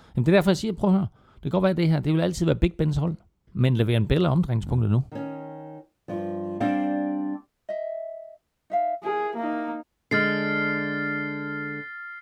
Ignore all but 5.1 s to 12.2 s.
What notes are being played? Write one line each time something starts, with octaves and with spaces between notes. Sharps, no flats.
D#3 C#4
G2 F3
G3 C4 D4 D5 F5
D#5 E5
D#4 E5 F5
E4 G#4 A#4
A#3 D#4
D3 G#3 F6 A6 C7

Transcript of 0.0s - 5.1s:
Jamen, det er derfor, jeg siger, prøv at høre. Det kan godt være, at det her, det vil altid være Big Bens hold. Men Le'Veon Bell er omdrejningspunktet nu.